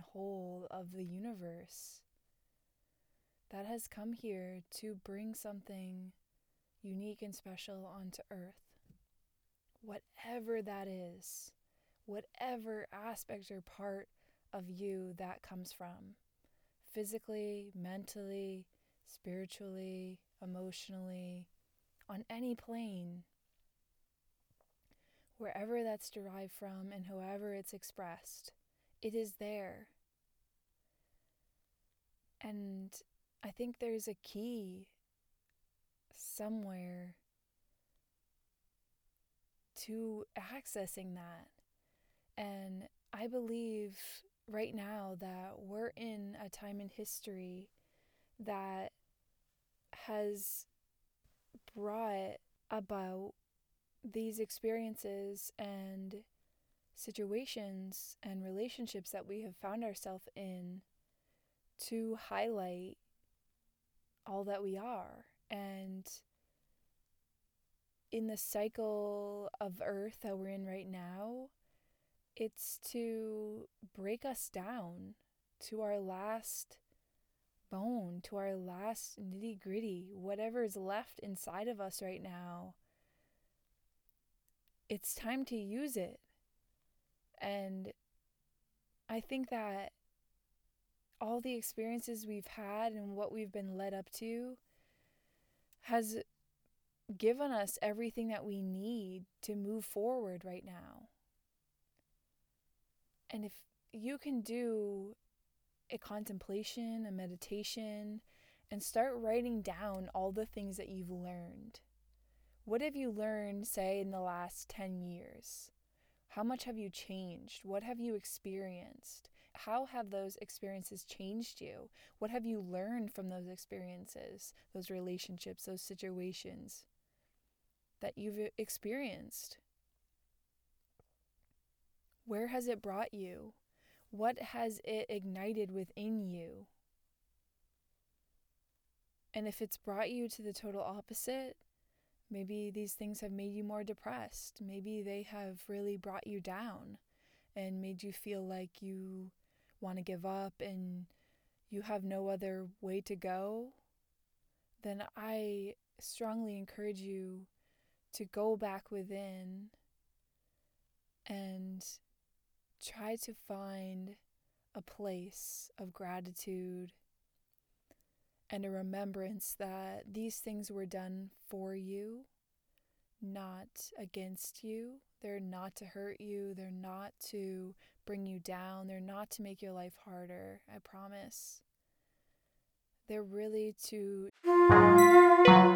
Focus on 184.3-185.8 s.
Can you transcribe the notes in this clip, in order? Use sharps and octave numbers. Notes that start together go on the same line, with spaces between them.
F4
G#2 F#3 G#3
B6
F#3 B4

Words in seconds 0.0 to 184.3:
whole of the universe that has come here to bring something unique and special onto earth. Whatever that is, whatever aspect or part of you that comes from physically, mentally, spiritually, emotionally, on any plane, wherever that's derived from and however it's expressed, it is there. And I think there's a key somewhere to accessing that. And I believe right now that we're in a time in history that has brought about these experiences and situations and relationships that we have found ourselves in to highlight all that we are. And in the cycle of earth that we're in right now, it's to break us down to our last bone, to our last nitty gritty, whatever is left inside of us right now it's time to use it. And I think that all the experiences we've had and what we've been led up to has given us everything that we need to move forward right now. And if you can do a contemplation, a meditation, and start writing down all the things that you've learned what have you learned, say, in the last 10 years? How much have you changed? What have you experienced? How have those experiences changed you? What have you learned from those experiences, those relationships, those situations that you've experienced? Where has it brought you? What has it ignited within you? And if it's brought you to the total opposite, Maybe these things have made you more depressed. Maybe they have really brought you down and made you feel like you want to give up and you have no other way to go. Then I strongly encourage you to go back within and try to find a place of gratitude and a remembrance that these things were done for you, not against you. They're not to hurt you, they're not to bring you down, they're not to make your life harder, I promise. They're really to